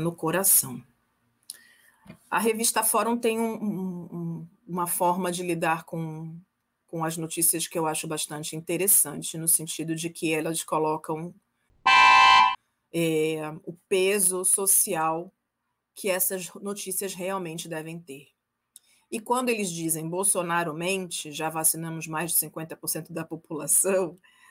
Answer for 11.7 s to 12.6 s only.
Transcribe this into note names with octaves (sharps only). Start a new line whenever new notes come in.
G5 A5 B5 C6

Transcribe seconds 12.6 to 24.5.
é, o peso social que essas notícias realmente devem ter. E quando eles dizem Bolsonaro mente, já vacinamos mais de 50% da população,